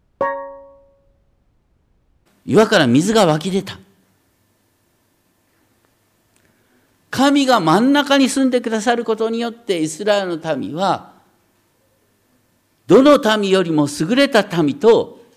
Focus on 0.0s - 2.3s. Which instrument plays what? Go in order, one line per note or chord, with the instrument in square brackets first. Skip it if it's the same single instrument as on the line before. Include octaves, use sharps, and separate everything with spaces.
[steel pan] C#5 A#5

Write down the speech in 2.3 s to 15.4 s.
岩から水が湧き出た。神が真ん中に住んでくださることによって、イスラエルの民は、どの民よりも優れた民と